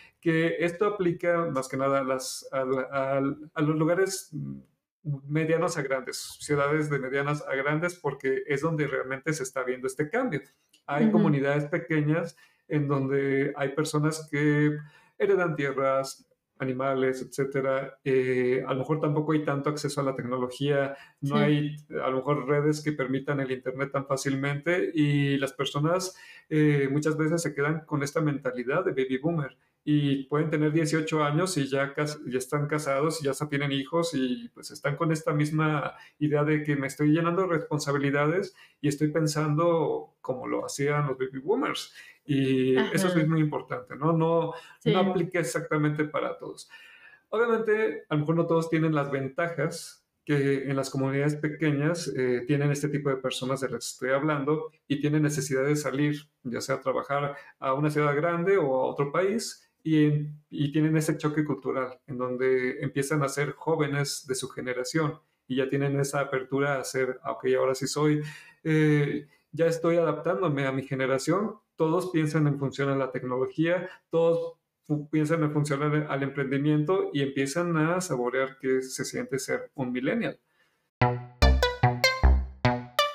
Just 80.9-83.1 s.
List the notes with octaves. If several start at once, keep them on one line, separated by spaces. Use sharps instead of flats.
B2
C2 D5
B4
B2
C5
C2
B2
D5